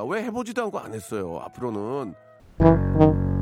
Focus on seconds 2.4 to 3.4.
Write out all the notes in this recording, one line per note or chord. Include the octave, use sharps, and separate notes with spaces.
F#1 F#2 E3
D#3